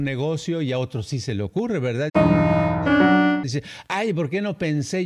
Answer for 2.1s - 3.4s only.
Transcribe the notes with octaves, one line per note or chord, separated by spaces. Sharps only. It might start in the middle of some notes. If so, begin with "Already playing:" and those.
B1 E2 G2 D#4
C#4 D4
F#3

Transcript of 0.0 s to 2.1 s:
negocio y a otro sí se le ocurre, ¿verdad?